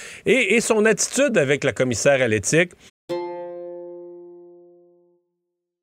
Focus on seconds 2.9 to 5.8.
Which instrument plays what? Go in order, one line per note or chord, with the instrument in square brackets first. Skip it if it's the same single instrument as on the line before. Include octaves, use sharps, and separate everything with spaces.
[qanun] F3 C6